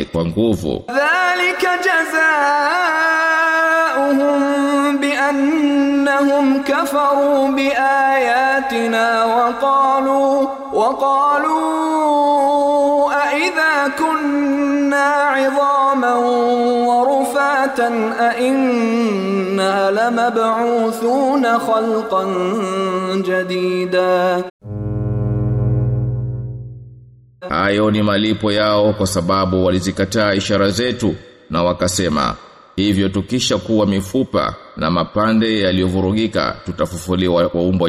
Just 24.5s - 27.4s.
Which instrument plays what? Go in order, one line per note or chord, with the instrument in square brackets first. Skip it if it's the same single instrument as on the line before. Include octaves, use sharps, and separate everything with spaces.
[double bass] B1 G#2